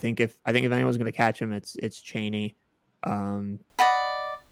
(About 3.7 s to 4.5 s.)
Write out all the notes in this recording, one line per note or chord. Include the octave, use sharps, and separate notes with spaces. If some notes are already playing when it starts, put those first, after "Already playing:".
D5 D#5 F#5 B5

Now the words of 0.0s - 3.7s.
think if I think if anyone's going to catch him, it's it's Cheney, um,